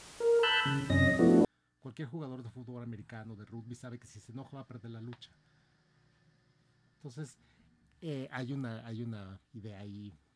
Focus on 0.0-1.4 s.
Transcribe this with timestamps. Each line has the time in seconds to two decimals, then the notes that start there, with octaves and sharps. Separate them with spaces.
0.20 A#4
0.43 A5 B5 E6 F#6 G6
0.65 C#3
0.90 F#2 C3 C#4 D#5 A#6
1.19 F3 A3 B3 D4 E4 F#4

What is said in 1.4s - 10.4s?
Cualquier jugador de fútbol americano, de rugby, sabe que si se enoja va a perder la lucha. Entonces, eh, hay, una, hay una idea ahí